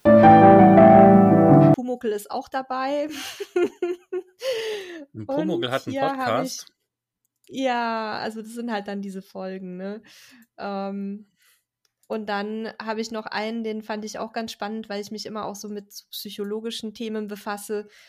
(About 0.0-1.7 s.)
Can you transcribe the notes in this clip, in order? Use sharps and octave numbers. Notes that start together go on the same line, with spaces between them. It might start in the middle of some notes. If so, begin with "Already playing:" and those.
A2 D5
E3 G5
G3 G5
G3 F#5
A2 E5
G3
G3
E3
D3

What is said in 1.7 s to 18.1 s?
Pumuckel ist auch dabei. Pumuckel hat einen Podcast. Ich, ja, also das sind halt dann diese Folgen, ne? Ähm, und dann habe ich noch einen, den fand ich auch ganz spannend, weil ich mich immer auch so mit psychologischen Themen befasse.